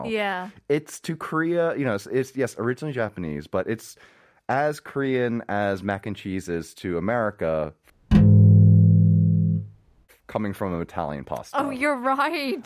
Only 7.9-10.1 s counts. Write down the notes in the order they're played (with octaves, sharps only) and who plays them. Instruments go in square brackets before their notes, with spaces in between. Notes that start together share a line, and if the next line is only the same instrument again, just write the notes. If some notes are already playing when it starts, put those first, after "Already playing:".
[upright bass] G#2 E3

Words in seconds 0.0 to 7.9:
Yeah. It's to Korea, you know, it's, it's yes, originally Japanese, but it's as Korean as mac and cheese is to America